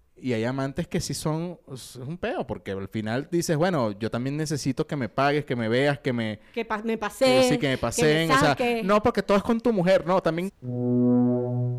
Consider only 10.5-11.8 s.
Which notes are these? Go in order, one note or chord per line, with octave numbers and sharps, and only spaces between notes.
B2